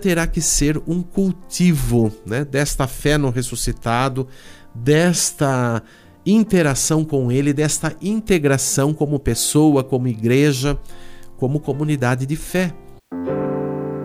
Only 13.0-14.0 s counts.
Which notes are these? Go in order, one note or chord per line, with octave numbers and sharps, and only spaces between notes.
F2
D3 G3 C4
F2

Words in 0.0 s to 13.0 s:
terá que ser um cultivo né? desta fé no ressuscitado, desta interação com Ele, desta integração como pessoa, como igreja como comunidade de fé.